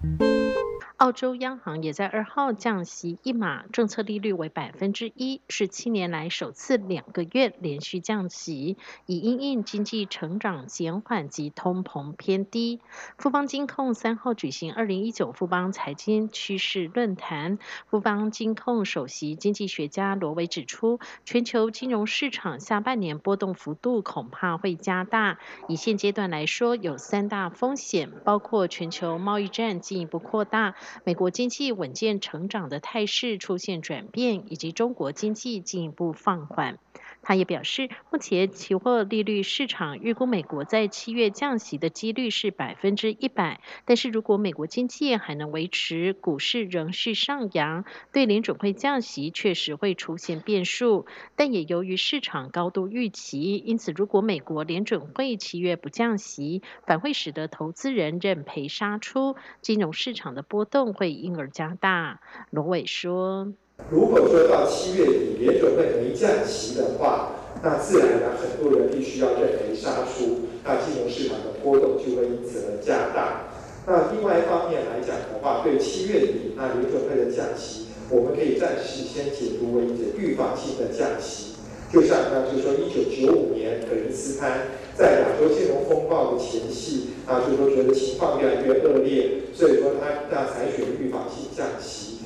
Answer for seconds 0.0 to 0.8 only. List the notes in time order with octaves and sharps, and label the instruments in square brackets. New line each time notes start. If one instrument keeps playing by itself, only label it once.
[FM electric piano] D#2 D#3
[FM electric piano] A3 C#4 A4 [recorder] C5
[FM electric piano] G#4 A#4 C6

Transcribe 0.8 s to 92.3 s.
澳洲央行也在二号降息一码，政策利率为百分之一，是七年来首次两个月连续降息，以因应经济成长减缓及通膨偏低。富邦金控三号举行二零一九富邦财经趋势论坛。谈，富邦金控首席经济学家罗伟指出，全球金融市场下半年波动幅度恐怕会加大。以现阶段来说，有三大风险，包括全球贸易战进一步扩大、美国经济稳健成长的态势出现转变，以及中国经济进一步放缓。他也表示，目前期货利率市场预估美国在七月降息的几率是百分之一百，但是如果美国经济还能维持，股市仍是上扬，对联准会降息确实会出现变数。但也由于市场高度预期，因此如果美国联准会七月不降息，反会使得投资人认赔杀出，金融市场的波动会因而加大。罗伟说。如果说到七月底联准会没降息的话，那自然而然很多人必须要认赔杀出，那金融市场的波动就会因此而加大。那另外一方面来讲的话，对七月底那联准会的降息，我们可以暂时先解读为一个预防性的降息。就像呢，就是说一九九五年格林斯潘在亚洲金融风暴的前夕，啊，就是说觉得情况越来越恶劣，所以说他那采取了预防性降息。